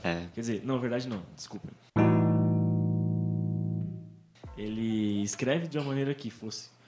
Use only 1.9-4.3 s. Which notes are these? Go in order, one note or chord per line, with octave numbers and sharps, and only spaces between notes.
A2 E3 G3 D#4 F#4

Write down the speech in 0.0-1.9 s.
É. Quer dizer, não, verdade não, desculpa.